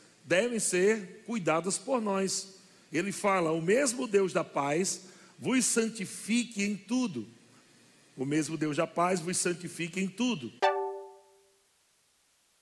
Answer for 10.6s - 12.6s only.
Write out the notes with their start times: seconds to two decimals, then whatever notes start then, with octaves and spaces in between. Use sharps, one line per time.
10.62 G4 D5 F#5 A5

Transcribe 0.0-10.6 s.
devem ser cuidadas por nós. Ele fala: O mesmo Deus da paz vos santifique em tudo o mesmo Deus da paz vos santifique em tudo.